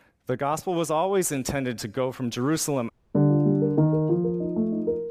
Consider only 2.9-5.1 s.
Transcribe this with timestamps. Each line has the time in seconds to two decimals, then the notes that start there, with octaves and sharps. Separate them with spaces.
3.14 D3 G3
3.30 F4
3.46 G3
3.62 A#4
3.77 D#3 A#4
3.93 A#4
4.09 F3 F4
4.24 A#4
4.40 D#4
4.56 A3
4.72 D#4
4.87 A#4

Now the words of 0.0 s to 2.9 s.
The gospel was always intended to go from Jerusalem